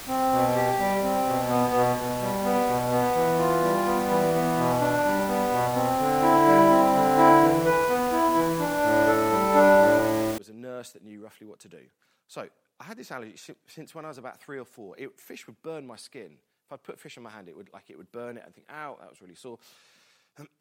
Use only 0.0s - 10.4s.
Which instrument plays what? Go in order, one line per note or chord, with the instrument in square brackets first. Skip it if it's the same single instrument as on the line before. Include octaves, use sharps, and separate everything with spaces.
[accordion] C4
B2
G4
G3
C4
B2
B3
B2
B2
G3
B3
B2
B3
E3
F4
G3
B3
E3
B3
B2
D4
G3
B3
B2
C4
D3
E4
G3
C4
D3
E4
E3
B4
B3
E4
E3
D4
A2
A4
G3
D4
A2